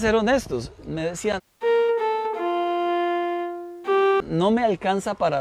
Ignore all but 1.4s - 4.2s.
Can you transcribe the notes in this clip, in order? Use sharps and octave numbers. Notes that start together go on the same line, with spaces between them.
A#4
A4
F4
G4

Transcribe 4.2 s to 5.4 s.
no me alcanza para